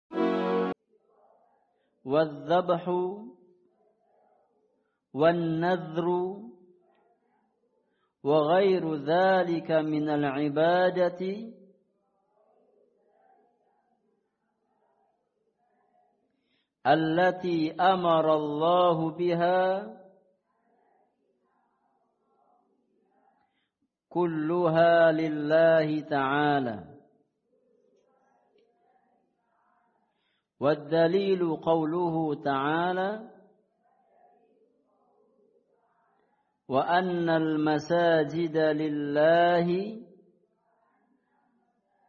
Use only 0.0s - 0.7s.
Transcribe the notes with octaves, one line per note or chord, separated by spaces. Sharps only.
F#3 A#3 C#4 E4